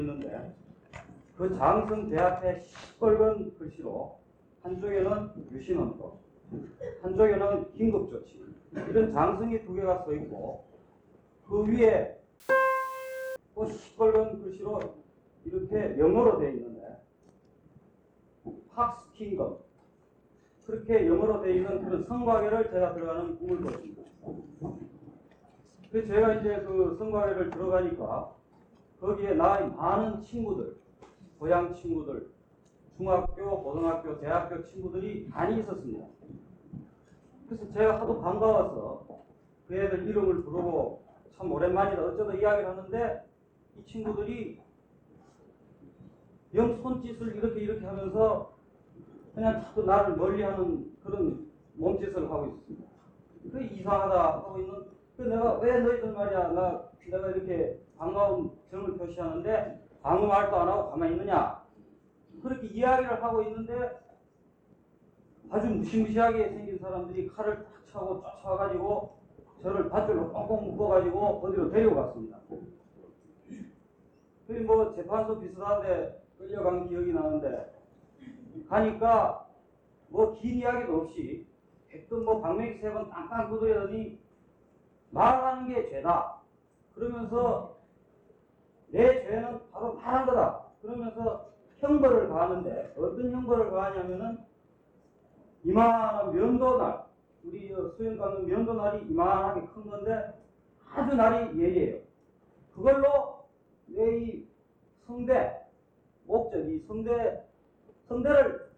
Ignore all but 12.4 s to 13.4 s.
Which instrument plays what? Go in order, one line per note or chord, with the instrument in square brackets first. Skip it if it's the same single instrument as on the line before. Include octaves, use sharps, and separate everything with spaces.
[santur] C5